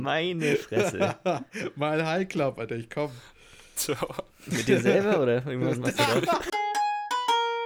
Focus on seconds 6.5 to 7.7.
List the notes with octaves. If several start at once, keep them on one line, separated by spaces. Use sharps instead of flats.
G#4
G#5
B4
A#4